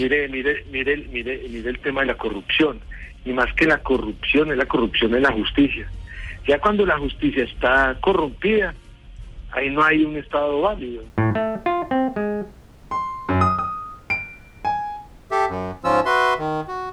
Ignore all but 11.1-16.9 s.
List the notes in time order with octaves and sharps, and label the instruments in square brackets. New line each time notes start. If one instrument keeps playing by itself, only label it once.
[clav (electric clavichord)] A2
A3
F4
C4
G#3
[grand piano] C6
F#2
D#6
D#6
D7
G#5
[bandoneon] G4 A4 E5
F#2
G#2 F3 C#4 F4 E6
F#4 B4 E5 C6
D#3
F#4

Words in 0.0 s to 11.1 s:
Mire, mire, mire, mire, mire el tema de la corrupción. Y más que la corrupción, es la corrupción en la justicia. Ya cuando la justicia está corrompida, ahí no hay un Estado válido.